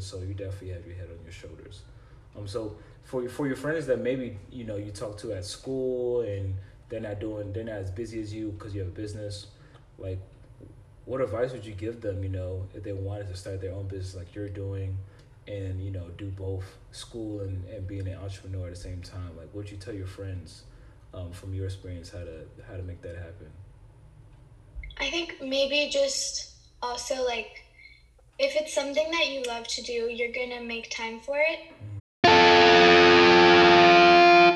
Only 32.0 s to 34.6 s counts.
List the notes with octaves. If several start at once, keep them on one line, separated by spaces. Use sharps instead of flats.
F4 A4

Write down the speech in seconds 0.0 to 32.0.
So you definitely have your head on your shoulders. Um, so for for your friends that maybe you know you talk to at school and they're not doing they're not as busy as you because you have a business, like what advice would you give them, you know, if they wanted to start their own business like you're doing and, you know, do both school and, and being an entrepreneur at the same time? Like, what would you tell your friends um, from your experience how to how to make that happen? I think maybe just also like if it's something that you love to do, you're gonna make time for it.